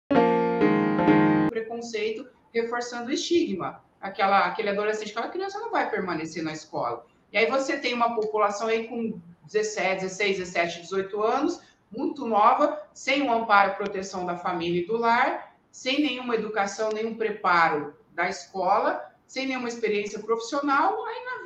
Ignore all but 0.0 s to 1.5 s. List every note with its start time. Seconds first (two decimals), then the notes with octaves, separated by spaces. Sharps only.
0.11 C#4
0.15 F3 A#3
0.61 D#3 G#3
0.99 F3
1.08 D#3 G#3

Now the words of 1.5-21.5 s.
preconceito, reforçando o estigma. Aquela, aquele adolescente, aquela criança não vai permanecer na escola. E aí você tem uma população aí com 17, 16, 17, 18 anos, muito nova, sem o amparo e proteção da família e do lar, sem nenhuma educação, nenhum preparo da escola, sem nenhuma experiência profissional, aí na